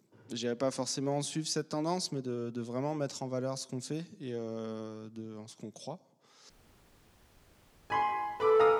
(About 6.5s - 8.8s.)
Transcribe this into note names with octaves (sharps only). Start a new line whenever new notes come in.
G#5 B5 C6
A4 B4 B5 D6
F5 A#5 D#6